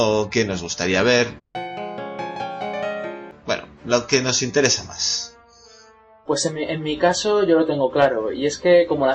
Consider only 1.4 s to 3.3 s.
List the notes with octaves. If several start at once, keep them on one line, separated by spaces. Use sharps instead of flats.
F3 F#5
G#3
C#4
F3 G#5
G#5
C#4 G5
G#3 F#5
D5
C#4 D#5
F3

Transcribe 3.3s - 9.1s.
Bueno, lo que nos interesa más. Pues en mi, en mi caso yo lo tengo claro, y es que como la